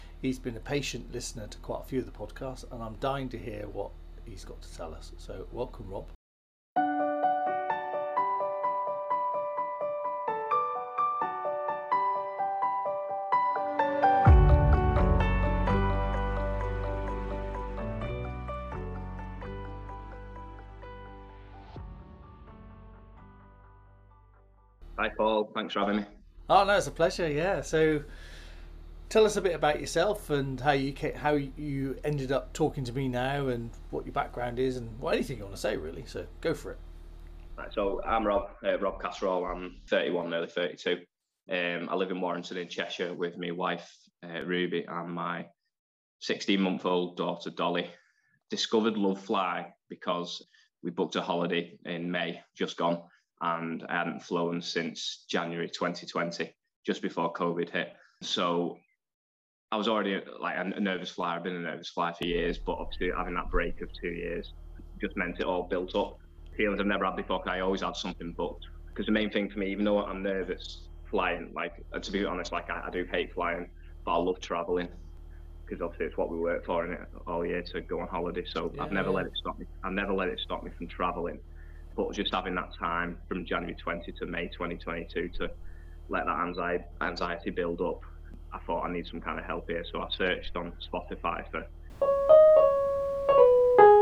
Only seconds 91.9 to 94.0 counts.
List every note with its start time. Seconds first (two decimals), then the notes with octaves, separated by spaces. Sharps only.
92.02 C#5
92.29 D#5
92.57 C#5
93.29 C#5
93.38 B4
93.79 G#4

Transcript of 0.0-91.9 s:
He's been a patient listener to quite a few of the podcasts, and I'm dying to hear what he's got to tell us. So, welcome, Rob. Hi, Paul. Thanks for having me. Oh no, it's a pleasure. Yeah. So, tell us a bit about yourself and how you how you ended up talking to me now, and what your background is, and well, anything you want to say really. So, go for it. Right, so I'm Rob, uh, Rob Casserole. I'm 31, nearly 32. Um, I live in Warrington in Cheshire with my wife uh, Ruby and my 16 month old daughter Dolly. Discovered Love Fly because we booked a holiday in May, just gone, and I hadn't flown since January 2020, just before COVID hit. So I was already like a nervous flyer. I've been a nervous flyer for years, but obviously having that break of two years just meant it all built up. Feelings I've never had before. I always had something booked. Because the main thing for me, even though I'm nervous flying, like uh, to be honest, like I, I do hate flying, but I love traveling because obviously it's what we work for in it all year to go on holiday. So Yeah, I've never let it stop me. I've never let it stop me from traveling. But just having that time from January 20 to May 2022 to let that anxiety anxiety build up, I thought I need some kind of help here. So I searched on Spotify for